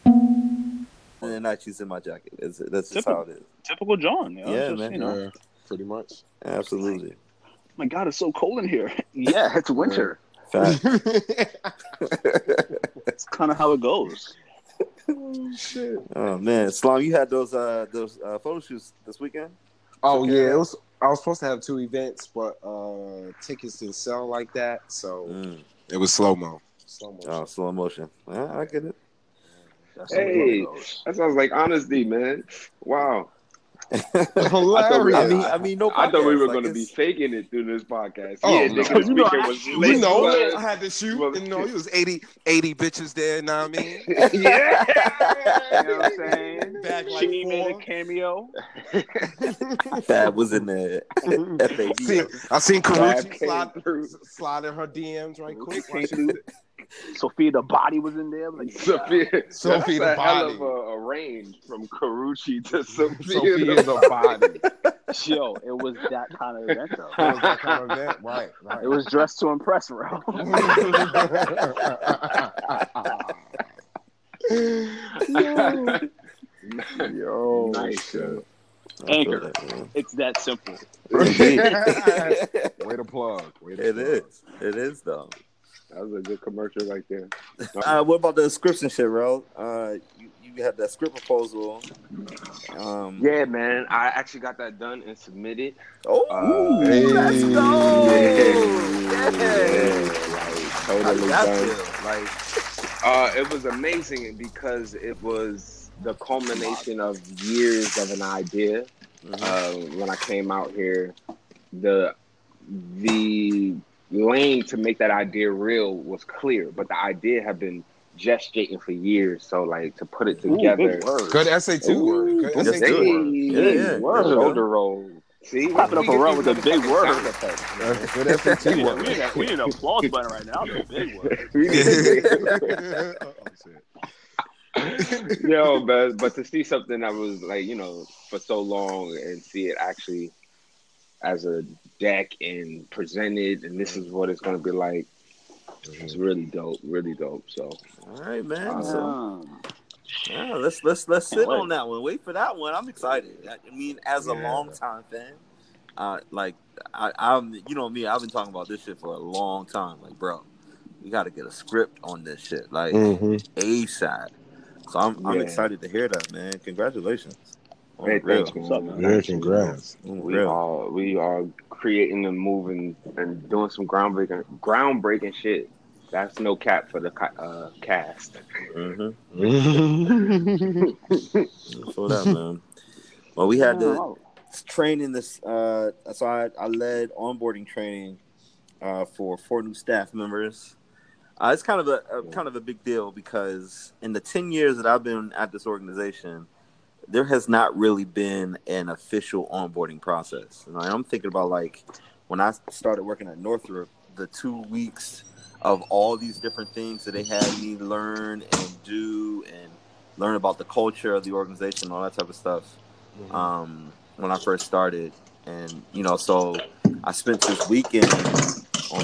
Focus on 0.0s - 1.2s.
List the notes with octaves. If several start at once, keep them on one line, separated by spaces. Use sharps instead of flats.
A#3 B3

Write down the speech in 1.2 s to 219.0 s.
Oh. of the night, she's in my jacket. It's, that's just how it is. Typical John. You know, Yeah, just, man. You know, Yeah, pretty much. Absolutely. my God, it's so cold in here. yeah, it's winter. Fact. That's kind of how it goes. oh shit. oh man, Slum, you had those uh those uh, photo shoots this weekend. Oh Okay. yeah, it was. I was supposed to have two events, but uh tickets didn't sell like that, so Mm. it was slow mo. Slow mo. Oh, slow motion. Yeah, I get it. That's Hey, that sounds like honesty, man. Wow. Hilarious. I mean, I mean, no. I thought we were like, going to be it's- faking it through this podcast. Oh, yeah, no. nigga, the You know, speaker I- was you we know Well, I had to shoot. Well, and, you know, it was 80, 80 bitches there. Know what I mean? yeah. You know what I'm saying? Back like she made a cameo. Fab was in the I I seen Fab Karuchi slide, slide in her DMs right quick. Came through. Sophia the body was in there. I'm Like, yeah. Sophia, Sophia that's the a hell body. of a, a range from Karuchi to Sophia. Sophia the the body. Yo, it was that kind of event though. It was that kind of event. Right, right. It was dressed to impress, bro. Yo, nice. yo. Anchor. that, it's that simple. Way to plug. Way to It plug. is. It is though. That was a good commercial right there. Uh, what about the scripts and shit, bro? Uh, you, you had that script proposal. Um, Yeah, man. I actually got that done and submitted. Oh, Uh, Hey. let's go. Yeah, Yeah. like, How did totally done. feel? Like, Uh, it was amazing because it was the culmination of years of an idea. mhm. Uh, when I came out here, the the lane to make that idea real was clear, but the idea had been gestating for years. So, like to put it together, big word. Good SAT word. Good Just SAT do it. word. Yeah, yeah. Word. There. Shoulder roll. See, Clap it up a get run with a big word. sound effects, man. That's Good SAT We need, a, word. we, need a, we need an applause button right now. That's a big word. We need to-. Yo, but but to see something that was like you know for so long and see it actually as a deck and presented, and this is what it's gonna be like. It's really dope, really dope. So all right, man. So, Um, yeah, let's let's let's sit wait. on that one. Wait for that one. I'm excited. I I mean, as a Yeah. long time fan, uh, like I, I'm, you know me, I've been talking about this shit for a long time. Like, bro, we got to get a script on this shit, like Mhm. ASAP. So I'm I'm excited to hear that, man. Congratulations. On hey, real. thanks, man. What's up, man? Yeah, congrats. We real. are we are creating and moving and doing some groundbreaking groundbreaking shit. That's no cap for the uh, cast. Mhm. Mhm. For that, man. Well, we had the oh, training this uh so I, I led onboarding training uh for four new staff members uh, it's kind of a, a kind of a big deal because in the 10 years that i've been at this organization there has not really been an official onboarding process. And i'm thinking about like when i started working at northrop the two weeks of all these different things that they had me learn and do and learn about the culture of the organization all that type of stuff um, when I first started, and you know, so I spent this weekend on